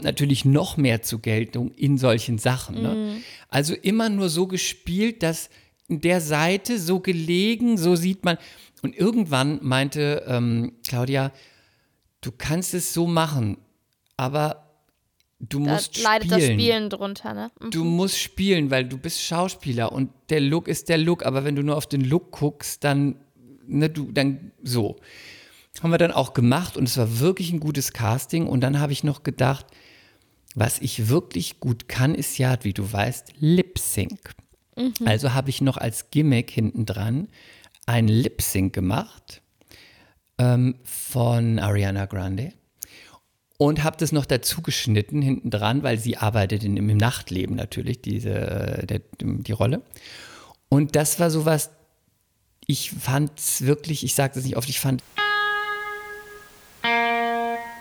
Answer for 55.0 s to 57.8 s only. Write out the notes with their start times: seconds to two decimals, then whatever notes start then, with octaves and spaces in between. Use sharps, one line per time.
55.18 G#4
56.84 A#3